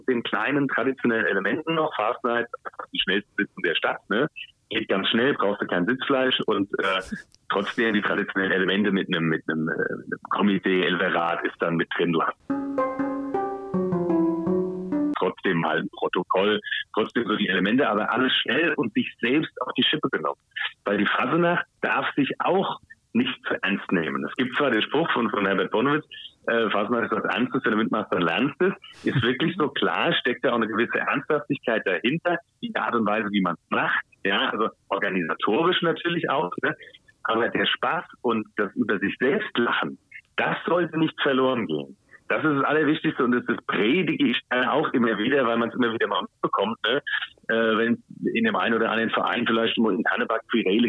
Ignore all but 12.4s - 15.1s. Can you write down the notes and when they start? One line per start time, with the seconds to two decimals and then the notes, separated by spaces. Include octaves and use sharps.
12.50 C#4
12.78 C5
12.99 C#4
13.34 G4
13.74 F#3
13.92 F3
14.10 E4
14.47 F#3
14.92 D4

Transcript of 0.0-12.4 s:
den kleinen traditionellen Elementen noch. Fastnight, die schnellsten Sitzen der Stadt, ne? Geht ganz schnell, brauchst du kein Sitzfleisch und äh, trotzdem die traditionellen Elemente mit einem mit einem, äh, einem Komitee, Elverat ist dann mit drin. Du hast